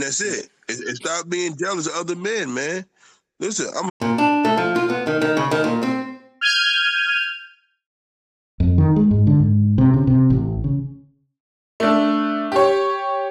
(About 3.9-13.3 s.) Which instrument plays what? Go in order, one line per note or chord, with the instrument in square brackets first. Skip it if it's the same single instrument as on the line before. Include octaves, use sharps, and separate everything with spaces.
[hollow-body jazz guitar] A#2
D4
A3
F3
F4
B3
D#3
D#3
C#3
D#3
A#2
C4
[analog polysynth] F6 G6 G#6 D#7
[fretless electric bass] F2
D#3
G#3
G#2
D3
G#2
C3
C#3
C3
A1
C#3
[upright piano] A3 D4
G4 C#5